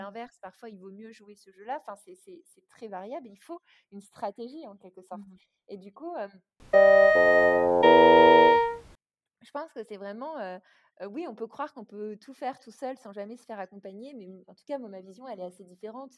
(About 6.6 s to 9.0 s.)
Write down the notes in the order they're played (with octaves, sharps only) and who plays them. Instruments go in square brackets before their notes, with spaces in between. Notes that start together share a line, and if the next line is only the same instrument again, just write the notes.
[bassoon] G3 [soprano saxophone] D#5
[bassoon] F2
[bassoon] E2 [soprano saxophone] A#4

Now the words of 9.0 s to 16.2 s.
je pense que c'est vraiment, oui, on peut croire qu'on peut tout faire tout seul sans jamais se faire accompagner, mais en tout cas, moi, ma vision, elle est assez différente.